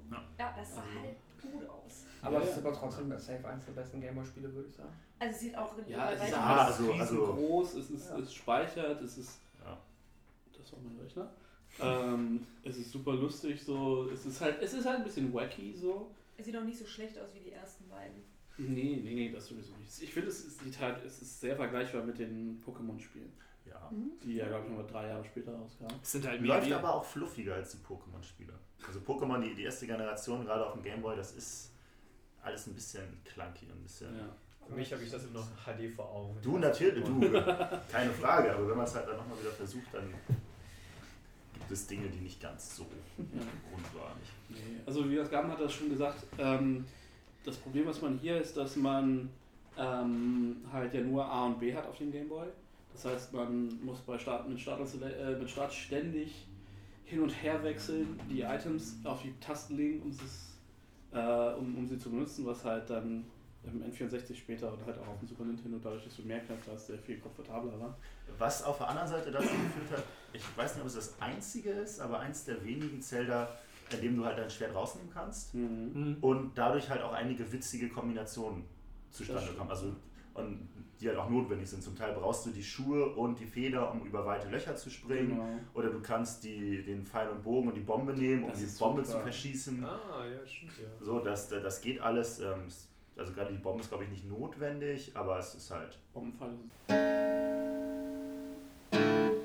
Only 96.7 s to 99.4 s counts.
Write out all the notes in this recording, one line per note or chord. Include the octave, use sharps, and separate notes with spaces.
A3 C#4 D#4
A2 D3 E3 A3 E4 F4